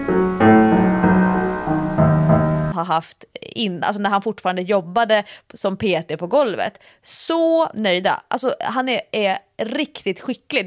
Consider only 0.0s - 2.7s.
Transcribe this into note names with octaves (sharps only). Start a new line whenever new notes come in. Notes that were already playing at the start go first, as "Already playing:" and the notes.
Already playing: C#4
F#3
A2
B1
B1
F#3
D#3
D#2
D#2